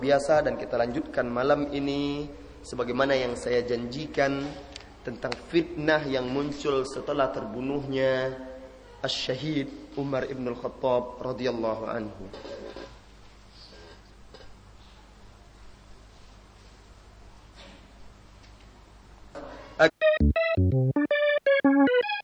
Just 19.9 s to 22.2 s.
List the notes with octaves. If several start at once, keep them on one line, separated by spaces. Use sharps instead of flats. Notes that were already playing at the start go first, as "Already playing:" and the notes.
D#5
D2
E5
F#2
C3
D4
D5
C#5
C#4
B4
G#5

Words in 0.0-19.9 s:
biasa dan kita lanjutkan malam ini sebagaimana yang saya janjikan tentang fitnah yang muncul setelah terbunuhnya Asy-Syahid Umar Ibn Al-Khattab radhiyallahu anhu. Eh,